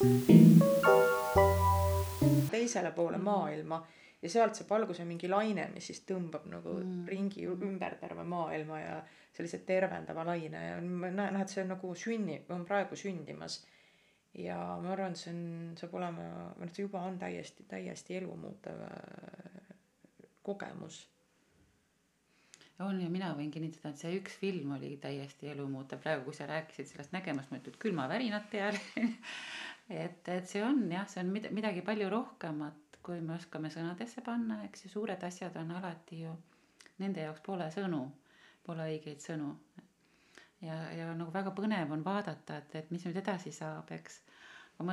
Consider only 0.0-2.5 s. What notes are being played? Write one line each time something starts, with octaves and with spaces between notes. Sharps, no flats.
B2 G4
E3 F3 G3 A3 A#3 D#4
C#5
G4 B4 D#5 A5 C#6 F6
F2 G4 D5 B5
C#3 D4 D#4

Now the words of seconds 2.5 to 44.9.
teisele poole mhm. maailma ja sealt saab alguse mingi laine, mis siis tõmbab nagu mm. ringi ümber terve maailma ja sellise tervendava laine ja ma näen, noh, et see on nagu sünnib, on praegu sündimas. ja ma arvan, see on, saab olema, või noh, see juba on täiesti, täiesti elumuutev äh, kogemus on ja mina võin kinnitada, et see üks film oli täiesti elumuutev, praegu kui sa rääkisid sellest nägemast, ma ütlen külmavärinad peal et, et see on jah, see on midagi palju rohkemat, kui me oskame sõnadesse panna, eks ju, suured asjad on alati ju nende jaoks pole sõnu, pole õigeid sõnu. ja, ja nagu väga põnev on vaadata, et, et mis nüüd edasi saab, eks. ma